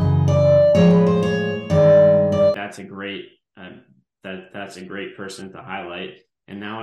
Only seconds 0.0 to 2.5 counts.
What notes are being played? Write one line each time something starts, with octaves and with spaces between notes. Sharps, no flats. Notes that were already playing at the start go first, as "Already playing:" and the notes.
Already playing: F#2 C#3 E3 D#5
D5
A2 F3 G#3 C#5
B4
C5
C#5
G2 D#3 G#3 D5
D5